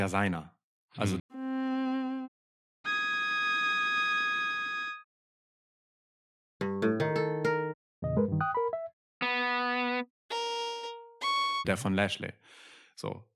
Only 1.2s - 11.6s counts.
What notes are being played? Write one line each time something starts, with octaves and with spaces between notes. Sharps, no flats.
C4
D#6 G#6
G2
A2
D#3
A4
A#4
E2 A#2 C#3 D#5
G2 G#3 A#4 B4
G2 D#3
G5 D#6 F#6
A#4 B5
E5
B3
A#4
C#6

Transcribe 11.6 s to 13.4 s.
der von Lashley. So.